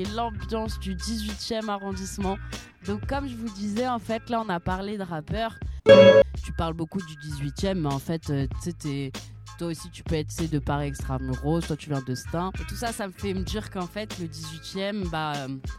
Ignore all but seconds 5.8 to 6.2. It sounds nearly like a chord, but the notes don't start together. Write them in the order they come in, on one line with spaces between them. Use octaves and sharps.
A4 C#5 G3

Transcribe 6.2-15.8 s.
Tu parles beaucoup du 18e, mais en fait, euh, tu sais, Toi aussi, tu peux être de Paris Extramuros, toi, tu viens de Stein. Et tout ça, ça me fait me dire qu'en fait, le 18e, bah.